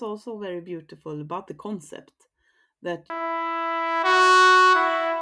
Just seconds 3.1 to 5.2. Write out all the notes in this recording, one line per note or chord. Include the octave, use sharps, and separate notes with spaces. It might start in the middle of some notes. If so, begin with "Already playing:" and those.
Already playing: E4
F#4
E4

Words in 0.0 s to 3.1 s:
also very beautiful about the concept that